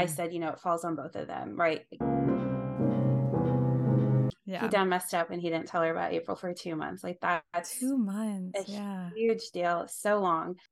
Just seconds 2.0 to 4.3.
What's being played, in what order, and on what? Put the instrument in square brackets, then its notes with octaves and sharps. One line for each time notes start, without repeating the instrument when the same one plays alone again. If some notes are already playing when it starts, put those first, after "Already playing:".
Already playing: [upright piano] C#2 C#3 F3 A#3
C3 G3 C4
[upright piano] G#2 G3 A#3 C#4 [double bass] C3
[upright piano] E2 E3 G3 [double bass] C3
[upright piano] G#2 E3 G#3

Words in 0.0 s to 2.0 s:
I said you know it falls on both of them, right?